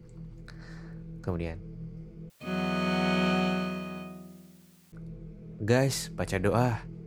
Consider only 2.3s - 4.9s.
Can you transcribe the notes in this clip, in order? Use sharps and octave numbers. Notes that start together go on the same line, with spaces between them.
E2 F#3 D#5